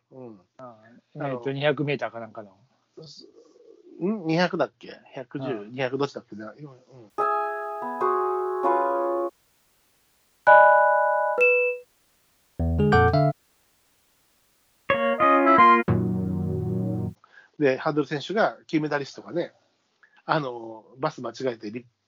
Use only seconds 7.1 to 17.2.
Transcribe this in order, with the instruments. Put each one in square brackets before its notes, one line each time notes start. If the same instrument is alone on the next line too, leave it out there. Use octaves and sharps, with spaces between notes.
[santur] G#4 E5 G#5
B3
F#4 G#4 C5
C#4 F4 B4 C#5
[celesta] D5 D#5 G#5 B5 F#6
B4 E7
[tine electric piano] E2
D3 G#3 G#4
F2 A#2 A4 F#5 D6 G6
D3 E5 F5
[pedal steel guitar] A#3 C#5
[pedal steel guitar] C#4 F4 [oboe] D#5
[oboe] E4
[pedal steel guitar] A#3 F4 [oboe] C6
[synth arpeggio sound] F#2 A#2 D#3 F#3